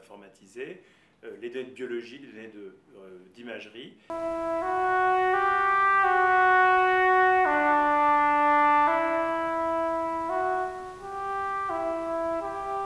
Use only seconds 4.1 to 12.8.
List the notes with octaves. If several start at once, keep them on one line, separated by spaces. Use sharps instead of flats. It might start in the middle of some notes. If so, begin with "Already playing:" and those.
Already playing: E4
F#4
G4
F#4
D4
E4
F#4
G4
E4
G4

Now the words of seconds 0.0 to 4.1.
informatisé. Euh, les données de biologie, les données euh, d'imagerie.